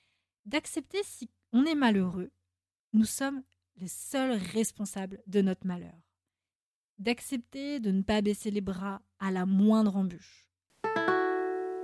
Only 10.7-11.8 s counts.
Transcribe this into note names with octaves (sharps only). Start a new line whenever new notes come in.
A4
E4
F#4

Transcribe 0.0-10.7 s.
D'accepter si on est malheureux, nous sommes les seuls responsables de notre malheur d'accepter de ne pas baisser les bras à la moindre embûche